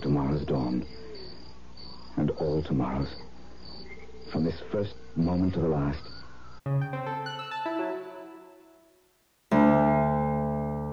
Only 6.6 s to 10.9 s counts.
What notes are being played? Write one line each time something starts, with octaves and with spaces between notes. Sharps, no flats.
C#3
G5
C4
A4
F#6
E6
A5
E4
F#3
D2